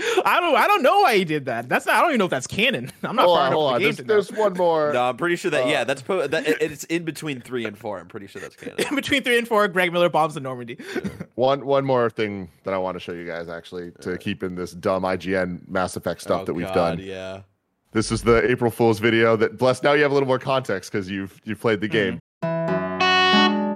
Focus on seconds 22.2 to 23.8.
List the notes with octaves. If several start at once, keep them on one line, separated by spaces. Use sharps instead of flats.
E3
F#2
F#4
G#3 D4